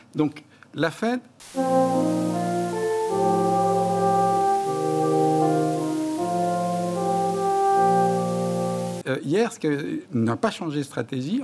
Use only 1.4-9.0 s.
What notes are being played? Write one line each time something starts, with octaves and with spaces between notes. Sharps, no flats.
A#2 F3 C4
D#4
F4
A4
A2 F3 G4
G4
C3 D#3 G4
G4
F4
D#4
A2 F3 F4
G4
G4
A#2 F3
G4